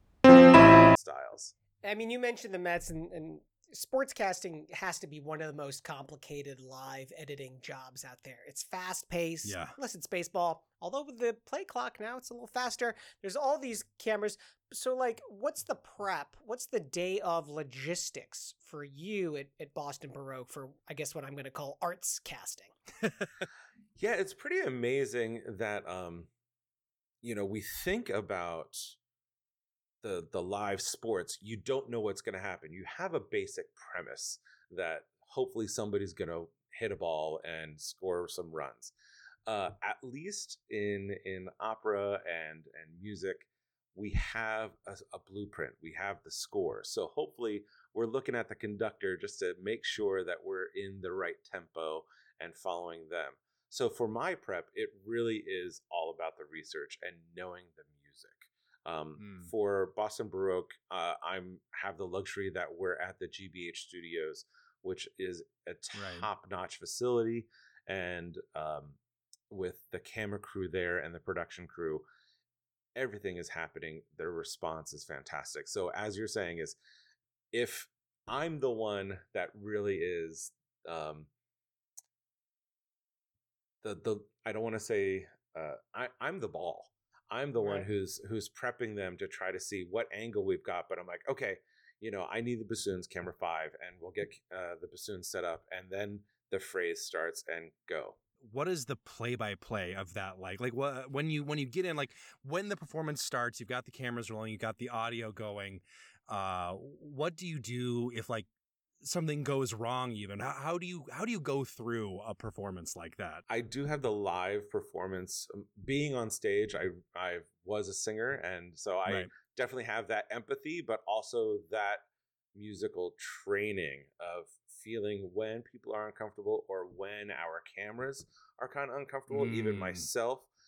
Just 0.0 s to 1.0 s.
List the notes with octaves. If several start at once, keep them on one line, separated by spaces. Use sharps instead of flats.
F3 C4
A1 E4 B5 E7